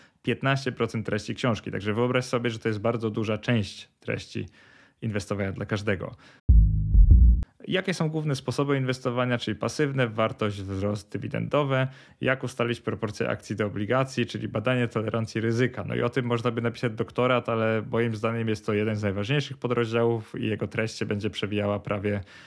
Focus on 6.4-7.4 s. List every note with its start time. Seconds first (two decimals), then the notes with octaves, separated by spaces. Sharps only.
6.49 G#1
6.94 D#1
7.11 A#1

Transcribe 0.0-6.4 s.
15% treści książki. Także wyobraź sobie, że to jest bardzo duża część treści inwestowania dla każdego.